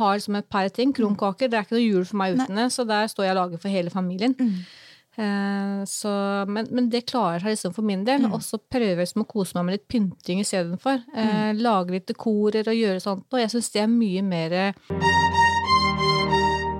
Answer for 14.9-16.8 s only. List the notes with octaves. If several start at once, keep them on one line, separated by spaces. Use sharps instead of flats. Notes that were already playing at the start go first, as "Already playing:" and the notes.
Already playing: F2 D#3 G3
A#5
A#5
D#2 D#3 G3 C6
C6
A#5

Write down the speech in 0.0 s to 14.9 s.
ha liksom et par ting. Kronkaker, det er ikke noe jul for meg uten det, så der står jeg og lager for hele familien. Eh, så, men, men det klarer seg liksom for min del. Og så prøver jeg liksom å kose meg med litt pynting istedenfor. Eh, lage litt dekorer og gjøre sånt. Og jeg syns det er mye mer